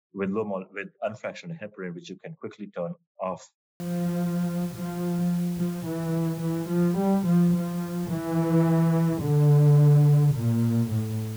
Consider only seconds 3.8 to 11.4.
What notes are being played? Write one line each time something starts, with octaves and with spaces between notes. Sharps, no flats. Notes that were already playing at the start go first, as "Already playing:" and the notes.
Already playing: F3
F3
F3
E3
E3
F3
G3
F3
F3
E3
D3
A#2
A2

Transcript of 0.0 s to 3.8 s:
with low mol- with unfractionated heparin, which you can quickly turn off